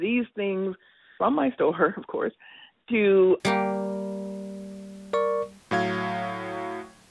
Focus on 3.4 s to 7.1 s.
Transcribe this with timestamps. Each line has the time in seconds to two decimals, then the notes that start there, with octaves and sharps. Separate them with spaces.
3.45 G3 A#3 G4
5.13 A#4 D5 C#6
5.71 A2 F#3 F5 G#6